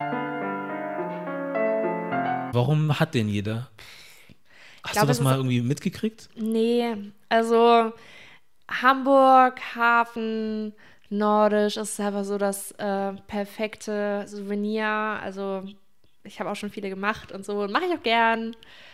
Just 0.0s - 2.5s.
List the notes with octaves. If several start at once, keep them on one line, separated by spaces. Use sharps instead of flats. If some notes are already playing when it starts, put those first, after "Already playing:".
Already playing: D3 D4 F5
B3
G3
D#4
F3
C#4
A3 E5
F3
C3 F5
F#5